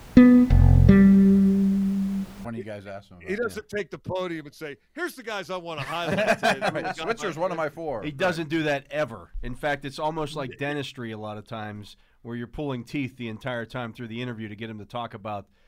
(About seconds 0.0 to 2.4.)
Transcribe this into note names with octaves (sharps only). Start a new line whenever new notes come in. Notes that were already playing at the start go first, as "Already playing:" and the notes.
B3
F1
G3